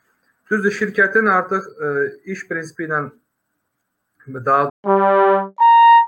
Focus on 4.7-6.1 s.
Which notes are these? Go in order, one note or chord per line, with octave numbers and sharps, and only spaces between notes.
G3
A#5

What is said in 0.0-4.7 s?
Düzdür, şirkətin artıq ə, iş prinsipi ilə daha